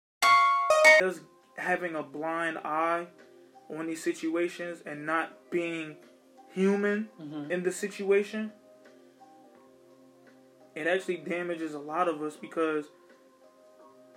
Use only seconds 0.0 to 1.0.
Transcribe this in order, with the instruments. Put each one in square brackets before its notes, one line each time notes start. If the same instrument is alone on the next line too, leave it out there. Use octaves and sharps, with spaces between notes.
[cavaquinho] F5 C#6
[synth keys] D#5
[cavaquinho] A#5 C6 [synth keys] A#6 C#7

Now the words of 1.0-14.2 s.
us having a blind eye on these situations and not being human Mhm. in the situation, it actually damages a lot of us because